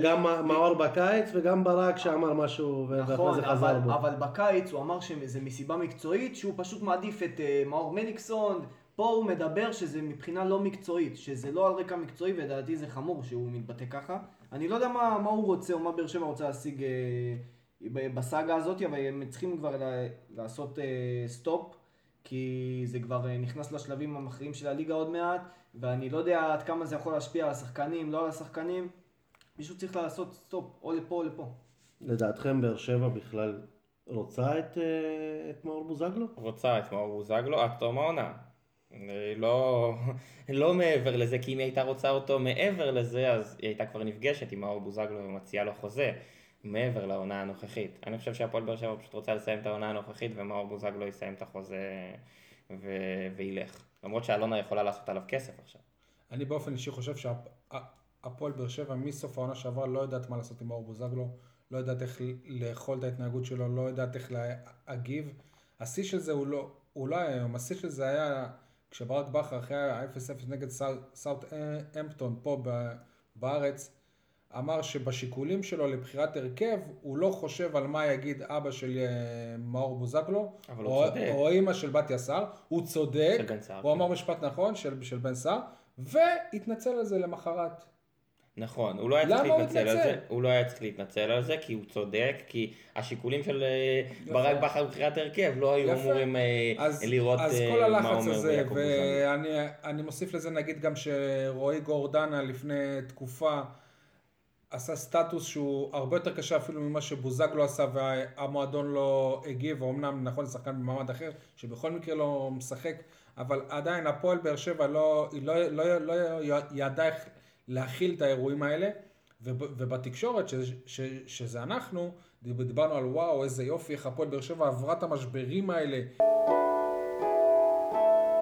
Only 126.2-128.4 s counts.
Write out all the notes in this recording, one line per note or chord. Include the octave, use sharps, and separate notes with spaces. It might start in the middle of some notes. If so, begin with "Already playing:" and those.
Already playing: A3 D4 G#4 D5
D4 F#4 B4
E4 G#4 D5
A3 E4 A4 E5